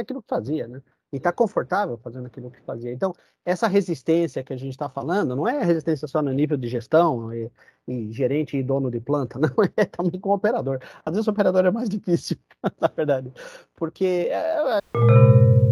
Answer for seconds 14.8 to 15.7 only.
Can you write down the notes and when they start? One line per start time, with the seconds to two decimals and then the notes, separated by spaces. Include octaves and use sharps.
14.95 A#2
15.02 G#3
15.09 C3
15.16 G2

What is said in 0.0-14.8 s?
aquilo que fazia, né? E está confortável fazendo aquilo que fazia. Então, essa resistência que a gente está falando não é resistência só no nível de gestão e, e, gerente e dono de planta, não é também com o operador. Às vezes o operador é mais difícil, na verdade, porque é,